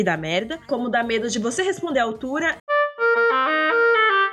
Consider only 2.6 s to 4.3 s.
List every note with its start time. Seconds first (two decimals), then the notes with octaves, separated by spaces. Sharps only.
2.69 D5
3.00 A#4
3.16 A#4
3.31 C4
3.47 D#4
3.71 A#4
3.95 A4
4.10 G4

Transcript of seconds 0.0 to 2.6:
dá merda. Como dá medo de você responder à altura